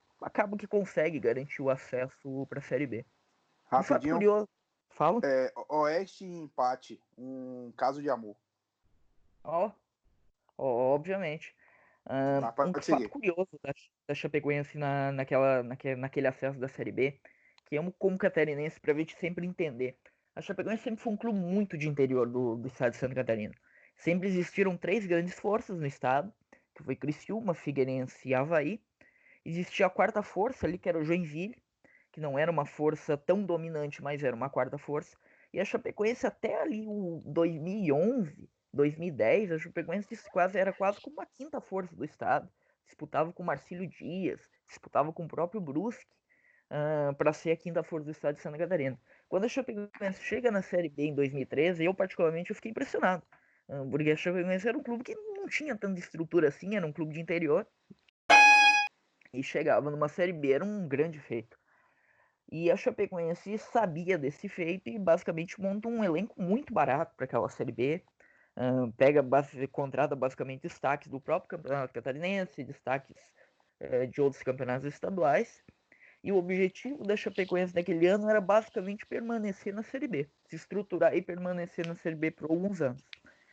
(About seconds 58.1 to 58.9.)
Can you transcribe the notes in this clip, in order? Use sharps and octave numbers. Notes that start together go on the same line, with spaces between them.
G#5